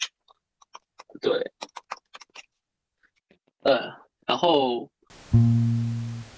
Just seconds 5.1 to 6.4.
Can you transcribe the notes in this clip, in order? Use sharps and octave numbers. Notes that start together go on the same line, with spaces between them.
A#2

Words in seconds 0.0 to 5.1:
对。呃，然后